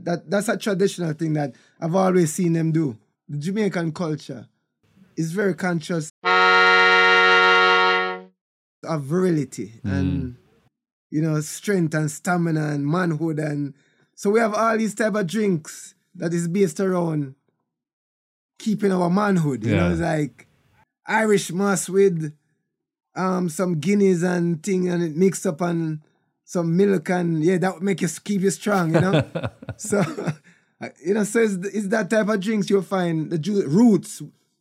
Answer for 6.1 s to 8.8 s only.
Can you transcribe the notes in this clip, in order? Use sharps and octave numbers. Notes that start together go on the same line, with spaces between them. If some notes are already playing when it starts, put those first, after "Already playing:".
F#3 A#4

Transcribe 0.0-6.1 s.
That that's a traditional thing that I've always seen them do. The Jamaican culture is very conscious